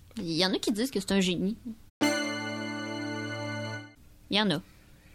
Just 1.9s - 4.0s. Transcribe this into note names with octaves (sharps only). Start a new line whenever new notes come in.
A2 D4 F#6 C7